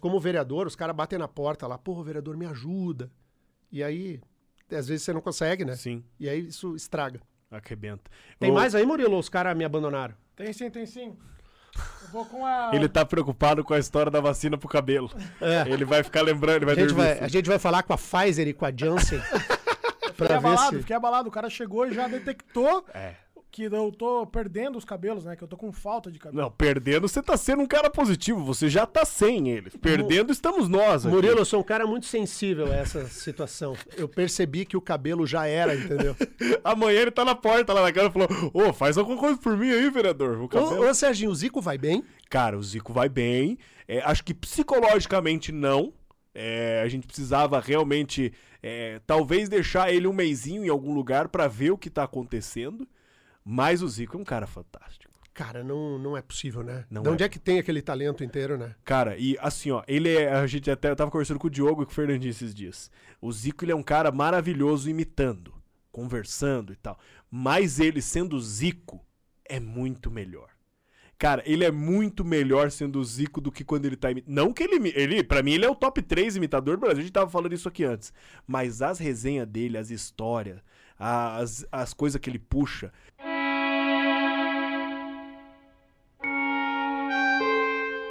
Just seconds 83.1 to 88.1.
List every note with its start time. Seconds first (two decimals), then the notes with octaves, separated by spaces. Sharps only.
83.23 C#4 E4
86.24 C#4 A#4 C#7
87.10 G5
87.40 A4 C5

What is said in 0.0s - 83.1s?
como vereador, os caras batem na porta lá, porra, vereador, me ajuda. E aí, às vezes você não consegue, né? Sim. E aí isso estraga. Arrebenta. Tem Ô, mais aí, Murilo? Os caras me abandonaram. Tem sim, tem sim. Eu vou com a. Ele tá preocupado com a história da vacina pro cabelo. É. Ele vai ficar lembrando, ele vai A gente dormir vai, assim. a gente vai falar com a Pfizer e com a Janssen Fiquei abalado, se... fiquei abalado. O cara chegou e já detectou É. que eu tô perdendo os cabelos, né? Que eu tô com falta de cabelo. Não, perdendo você tá sendo um cara positivo, você já tá sem eles. Perdendo estamos nós aqui. Murilo, eu sou um cara muito sensível a essa situação. Eu percebi que o cabelo já era, entendeu? Amanhã ele tá na porta lá na cara e falou: Ô, faz alguma coisa por mim aí, vereador. O cabelo. ô, ô, Serginho, o Zico vai bem? Cara, o Zico vai bem. É, acho que psicologicamente não. É, a gente precisava realmente, é, talvez deixar ele um meizinho em algum lugar pra ver o que tá acontecendo. Mas o Zico é um cara fantástico. Cara, não, não é possível, né? Não de onde é. é. que tem aquele talento inteiro, né? Cara, e assim, ó, ele é. A gente até eu tava conversando com o Diogo e com o Fernandinho esses dias. O Zico, ele é um cara maravilhoso imitando, conversando e tal. Mas ele sendo Zico é muito melhor. Cara, ele é muito melhor sendo Zico do que quando ele tá imitando. Não que ele. ele Pra mim, ele é o top 3 imitador do Brasil. A gente tava falando isso aqui antes. Mas as resenhas dele, as histórias, as, as coisas que ele puxa,